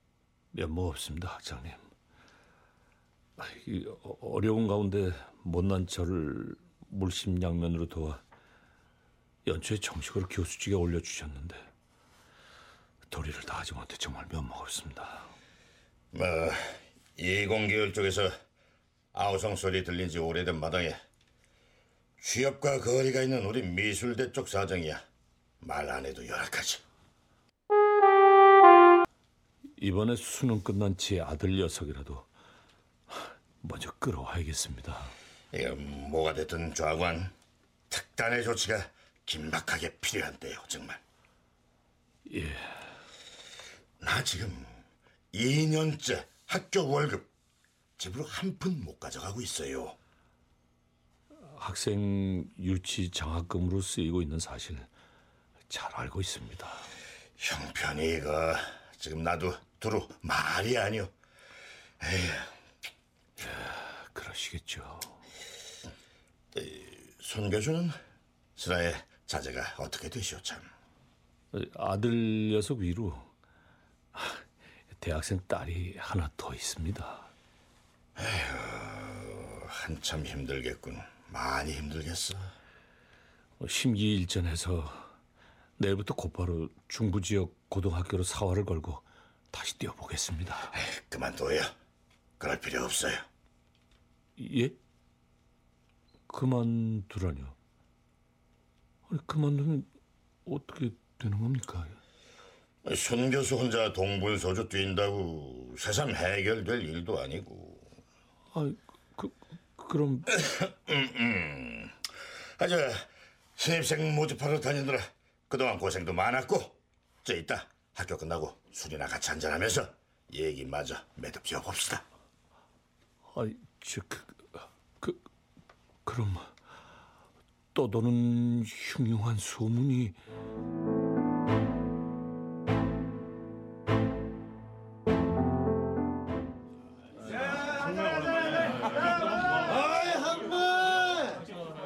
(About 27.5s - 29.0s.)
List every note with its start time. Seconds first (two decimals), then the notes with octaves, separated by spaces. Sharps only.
27.71 G#4
28.01 G4
28.63 F4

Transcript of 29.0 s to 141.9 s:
이번에 수능 끝난 제 아들 녀석이라도 먼저 끌어와야겠습니다. 이거 뭐가 됐든 좌관 특단의 조치가 긴박하게 필요한데요 정말 예, 나 지금 2년째 학교 월급 집으로 한 푼 못 가져가고 있어요 학생 유치 장학금으로 쓰이고 있는 사실 잘 알고 있습니다. 형편이 이거 지금 나도 두루 말이 아니오 그러시겠죠. 손 교수는 슬아의 자제가 어떻게 되시오 참 아들 녀석 위로 대학생 딸이 하나 더 있습니다. 한참 힘들겠군 많이 힘들겠어 심기일전해서 내일부터 곧바로 중부 지역 고등학교로 사활을 걸고 다시 뛰어보겠습니다. 그만둬요 그럴 필요 없어요 예? 그만두라뇨? 아니 그만두면 어떻게 되는 겁니까? 손 교수 혼자 동분서주 뛴다고 새삼 해결될 일도 아니고 아, 그 그럼 아저 신입생 모집하러 다니느라 그동안 고생도 많았고 저 이따 학교 끝나고 술이나 같이 한잔하면서 얘기 마저 매듭 지어봅시다 아이 저 그 그, 그럼 떠도는 흉흉한 소문이 아.